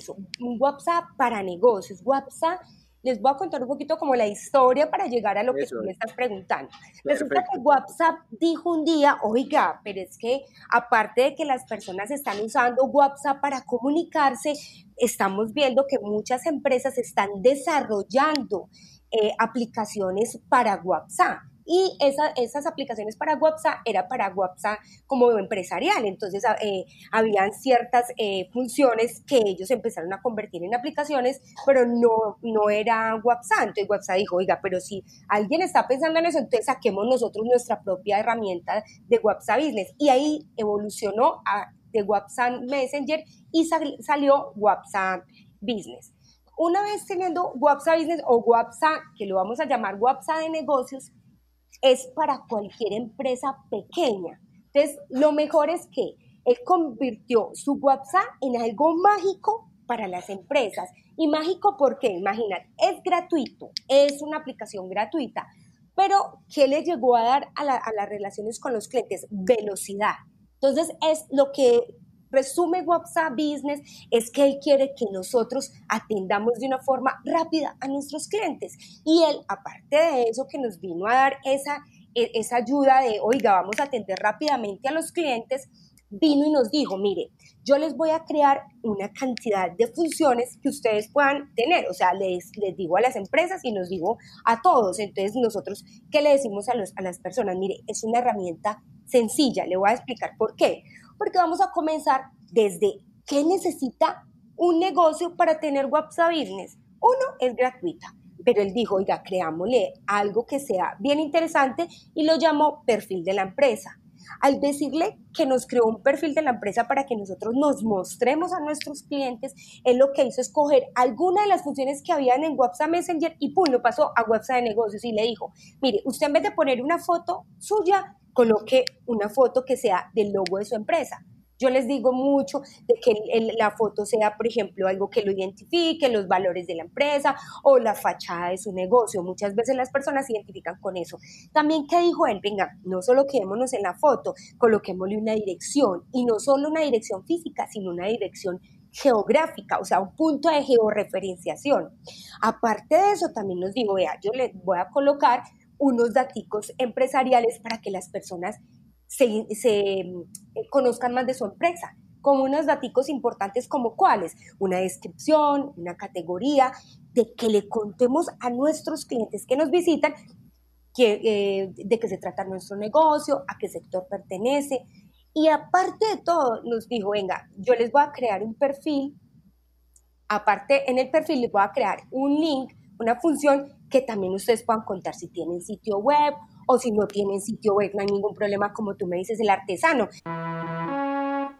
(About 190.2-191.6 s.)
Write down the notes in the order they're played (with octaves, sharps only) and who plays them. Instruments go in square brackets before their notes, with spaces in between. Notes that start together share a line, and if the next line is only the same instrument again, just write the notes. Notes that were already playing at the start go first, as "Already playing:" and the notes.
[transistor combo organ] E3
E3
C#4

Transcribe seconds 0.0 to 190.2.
eso, un WhatsApp para negocios. WhatsApp, les voy a contar un poquito como la historia para llegar a lo que tú me estás preguntando. Resulta que WhatsApp dijo un día, oiga, pero es que aparte de que las personas están usando WhatsApp para comunicarse, estamos viendo que muchas empresas están desarrollando eh, aplicaciones para WhatsApp y esas aplicaciones para WhatsApp era para WhatsApp como empresarial, entonces eh, habían ciertas eh, funciones que ellos empezaron a convertir en aplicaciones, pero no, no era WhatsApp, entonces WhatsApp dijo, oiga, pero si alguien está pensando en eso, entonces saquemos nosotros nuestra propia herramienta de WhatsApp Business y ahí evolucionó a de WhatsApp Messenger y salió WhatsApp Business. Una vez teniendo WhatsApp Business o WhatsApp, que lo vamos a llamar WhatsApp de negocios, es para cualquier empresa pequeña. Entonces, lo mejor es que él convirtió su WhatsApp en algo mágico para las empresas. Y mágico porque, imagínate, es gratuito, es una aplicación gratuita, pero ¿qué le llegó a dar a, a las relaciones con los clientes? Velocidad. Entonces, es lo que resume WhatsApp Business es que él quiere que nosotros atendamos de una forma rápida a nuestros clientes. Y él, aparte de eso, que nos vino a dar esa, e, esa ayuda de, oiga, vamos a atender rápidamente a los clientes, vino y nos dijo, mire, yo les voy a crear una cantidad de funciones que ustedes puedan tener. O sea, les, les digo a las empresas y nos digo a todos. Entonces, nosotros, ¿qué le decimos a, los, a las personas? Mire, es una herramienta sencilla. Le voy a explicar por qué. Porque vamos a comenzar desde qué necesita un negocio para tener WhatsApp Business. Uno, es gratuita. Pero él dijo, oiga, creámosle algo que sea bien interesante y lo llamó perfil de la empresa. Al decirle que nos creó un perfil de la empresa para que nosotros nos mostremos a nuestros clientes, él lo que hizo es coger alguna de las funciones que habían en WhatsApp Messenger y pum, lo pasó a WhatsApp de negocios y le dijo, mire, usted en vez de poner una foto suya, coloque una foto que sea del logo de su empresa. Yo les digo mucho de que la foto sea, por ejemplo, algo que lo identifique, los valores de la empresa o la fachada de su negocio. Muchas veces las personas se identifican con eso. También, ¿qué dijo él? Venga, no solo quedémonos en la foto, coloquémosle una dirección y no solo una dirección física, sino una dirección geográfica, o sea, un punto de georreferenciación. Aparte de eso, también nos digo, vea, yo les voy a colocar unos datos empresariales para que las personas se, eh, conozcan más de su empresa, como unos datos importantes como cuáles, una descripción, una categoría, de que le contemos a nuestros clientes que nos visitan que, eh, de qué se trata nuestro negocio, a qué sector pertenece. Y aparte de todo, nos dijo, venga, yo les voy a crear un perfil, aparte en el perfil les voy a crear un link, una función que también ustedes puedan contar si tienen sitio web o si no tienen sitio web, no hay ningún problema, como tú me dices, el artesano,